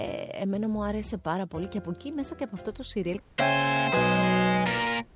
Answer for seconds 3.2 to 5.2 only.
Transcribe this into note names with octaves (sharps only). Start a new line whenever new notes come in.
C#3 A#3 C5 C#5 E5 G5 G#5
B1 F#3 B4 D#5 G#5
A#2 A#4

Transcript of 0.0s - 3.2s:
ε, εμένα μου άρεσε πάρα πολύ και από εκεί μέσα και από αυτό το σύριαλ